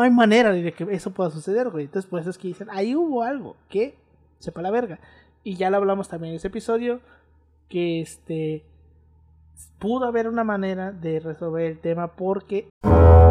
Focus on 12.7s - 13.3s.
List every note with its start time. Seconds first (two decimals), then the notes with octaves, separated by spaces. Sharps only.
12.84 E2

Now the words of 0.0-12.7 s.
hay manera de que eso pueda suceder, güey. Entonces, por eso es que dicen, ahí hubo algo que sepa la verga. Y ya lo hablamos también en ese episodio, que este pudo haber una manera de resolver el tema porque